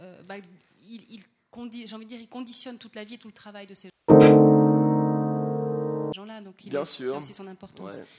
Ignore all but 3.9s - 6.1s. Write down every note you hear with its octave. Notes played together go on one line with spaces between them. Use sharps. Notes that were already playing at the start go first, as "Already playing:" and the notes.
D3 A3 C4 D#4 A#4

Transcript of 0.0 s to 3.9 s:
bah, il, il j'ai envie de dire, il conditionne toute la vie et tout le travail de ces